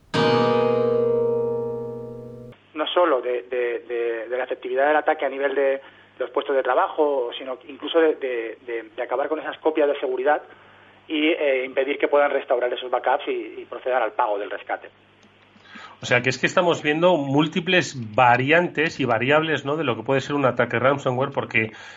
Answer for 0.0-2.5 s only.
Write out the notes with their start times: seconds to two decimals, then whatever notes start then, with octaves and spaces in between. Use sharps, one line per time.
0.14 B2 G#3 A#3 D#4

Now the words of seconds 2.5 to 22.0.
no solo de, la efectividad del ataque a nivel de los puestos de trabajo, sino incluso de, acabar con esas copias de seguridad y eh, impedir que puedan restaurar esos backups y proceder al pago del rescate. O sea que es que estamos viendo múltiples variantes y variables ¿no? de lo que puede ser un ataque ransomware, porque